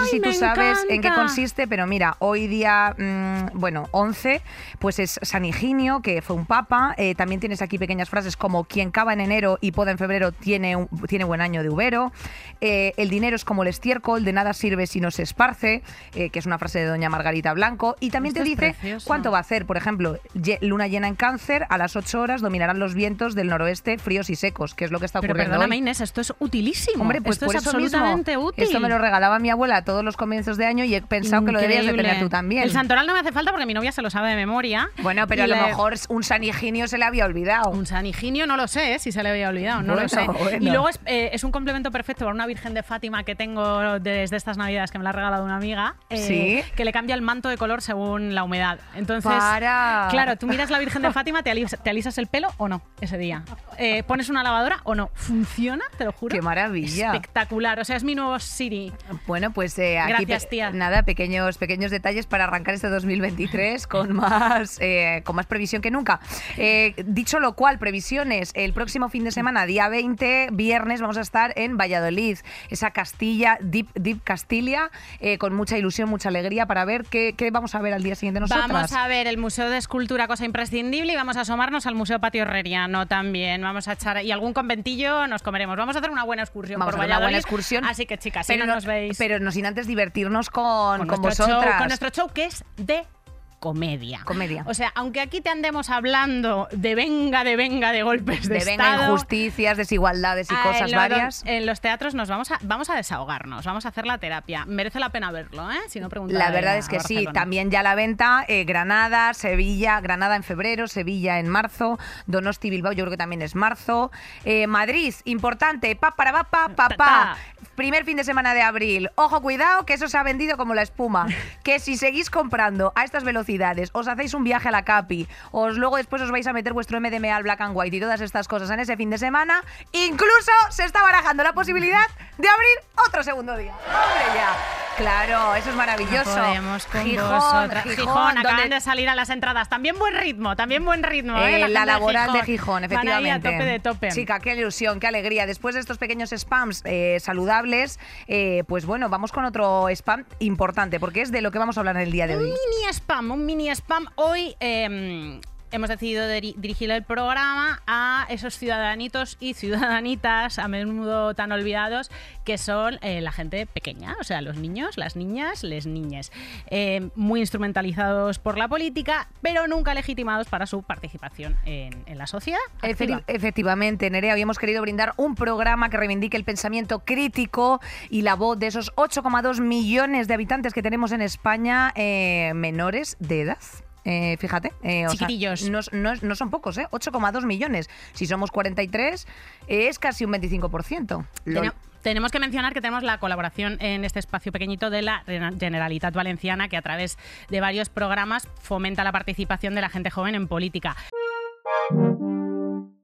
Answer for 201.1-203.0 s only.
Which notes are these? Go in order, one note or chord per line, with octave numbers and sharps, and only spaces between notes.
A#4 F6
A#4 C5 D#5 G#5 C6 D6
D#3 F#3 G3 A#3
G3 D4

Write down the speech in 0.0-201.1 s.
sé si tú sabes en qué consiste, pero mira, hoy día, mm, bueno, 11, pues es San Higinio, que fue un papa. Eh, también tienes aquí pequeñas frases como quien cava en enero y poda en febrero tiene, un- tiene buen año de ubero. Eh, el dinero es como el estiércol, de nada sirve si no se esparce, eh, que es una frase de doña Margarita Blanco. Y también Esto te dice cuánto va a hacer. Por ejemplo, luna llena en cáncer, a las 8 horas dominarán los vientos del noroeste fríos y secos, que es lo que está Pero ocurriendo perdóname, hoy. Inés, esto es utilísimo. Hombre, pues esto por es eso mismo, absolutamente útil. Esto me lo regalaba mi abuela a todos los comienzos de año y he pensado que lo debías de tener tú también. El santoral no me hace falta porque mi novia se lo sabe de memoria. Bueno, pero Y a lo le- mejor un San Higinio se le había olvidado. Un San Higinio no lo sé ¿eh? si se le había olvidado, no Bueno, lo sé. bueno. Y luego es, eh, es un complemento perfecto para una Virgen de Fátima que tengo desde estas navidades que me la ha regalado una amiga, eh, Sí. que le cambia el manto de color según la humedad. Entonces, Para. claro, tú miras la Virgen de Fátima, te alisas, te alisas el pelo o no ese día. Eh, pones una lavadora o no. Funciona, te lo juro. ¡Qué maravilla! Espectacular. O sea, es mi nuevo Siri. Bueno, pues eh, aquí Gracias, tía. nada, pequeños, pequeños detalles para arrancar este 2023 con más, eh, con más previsión que nunca. Eh, dicho lo cual, previsiones, el próximo fin de semana, día 20, viernes, vamos a estar en Valladolid, esa Castilla, Deep, Deep Castilla, eh, con mucha ilusión, mucha alegría para ver qué, qué vamos a ver al día siguiente nosotras. Vamos a ver el Museo de Escultura, cosa imprescindible, y vamos a asomarnos al Museo Patio Herreriano también. Vamos a echar y algún conventillo nos comeremos. Vamos a hacer una buena excursión Vamos por a hacer una buena Valladolid. excursión. Así que chicas, si pero no nos veis Pero no sin antes divertirnos con, con, show, vosotras. con nuestro show que es de comedia. Comedia. O sea, aunque aquí te andemos hablando de venga, de venga, de golpes de, de venga estado, injusticias, desigualdades y cosas en lo- varias. En los teatros nos vamos a, vamos a desahogarnos, vamos a hacer la terapia. Merece la pena verlo, ¿eh? Si no, La verdad es que sí, también ya la venta eh, Granada, Sevilla, Granada en febrero, Sevilla en marzo, Donosti Bilbao, yo creo que también es marzo, Eh, Madrid, importante, pa para pa pa pa pa. Primer fin de semana de abril. Ojo, cuidado, que eso se ha vendido como la espuma. Que si seguís comprando a estas velocidades, os hacéis un viaje a la Capi, os luego después os vais a meter vuestro MDMA al Black and White y todas estas cosas en ese fin de semana, incluso se está barajando la posibilidad de abrir otro segundo día. ¡Hombre, ya! Claro, eso es maravilloso. Podemos con Gijón, vosotras. Gijón, Gijón, acaban donde- de salir a las entradas. También buen ritmo, también buen ritmo. ¿eh? Eh, la gente laboral de Gijón, Van ahí efectivamente. a tope de tope. Chica, qué ilusión, qué alegría. Después de estos pequeños spams eh, saludables, eh, pues bueno, vamos con otro spam importante, porque es de lo que vamos a hablar en el día de Un hoy. mini spam, un mini spam. Hoy eh, hemos decidido diri- dirigir el programa a esos ciudadanitos y ciudadanitas a menudo tan olvidados que son eh, la gente pequeña, o sea, los niños, las niñas, les niñes. Eh, muy instrumentalizados por la política, pero nunca legitimados para su participación en, en la sociedad. activa. Efectivamente, Nerea, habíamos querido brindar un programa que reivindique el pensamiento crítico y la voz de esos 8,2 millones de habitantes que tenemos en España eh, menores de edad. Eh, fíjate, eh, o sea, no, no- no son pocos, ¿eh? 8,2 millones. Si somos 43, eh, es casi un 25%. Lo- Tene- Tenemos que mencionar que tenemos la colaboración en este espacio pequeñito de la Generalitat Valenciana, que a través de varios programas fomenta la participación de la gente joven en política.